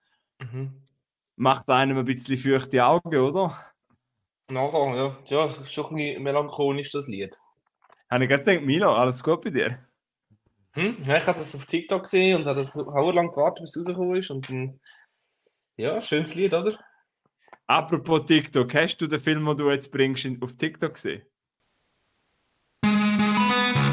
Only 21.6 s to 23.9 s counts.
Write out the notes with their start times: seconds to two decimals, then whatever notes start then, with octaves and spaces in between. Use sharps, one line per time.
22.84 G#3
23.19 G#3
23.37 B3 B5
23.49 B3
23.75 C#2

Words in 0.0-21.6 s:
mhm. Macht einem ein bisschen feuchte Augen, oder? Nachher, ja. Ja, es ist schon ein bisschen melancholisch, das Lied. Habe ich gerade gedacht, Milo, alles gut bei dir? Hm? Ja, ich habe das auf TikTok gesehen und habe das auch lang gewartet, bis es rausgekommen ist. Und dann, ja, schönes Lied, oder? Apropos TikTok, hast du den Film, den du jetzt bringst, in- auf TikTok gesehen?